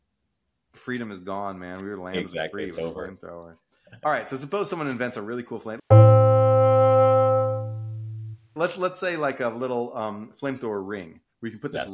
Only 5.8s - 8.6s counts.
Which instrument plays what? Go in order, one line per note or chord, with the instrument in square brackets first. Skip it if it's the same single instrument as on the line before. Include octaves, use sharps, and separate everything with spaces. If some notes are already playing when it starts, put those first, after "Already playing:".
[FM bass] A2 [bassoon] C4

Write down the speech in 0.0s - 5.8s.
freedom is gone, man. We were land exactly, free with flamethrowers. All right, so suppose someone invents a really cool flame.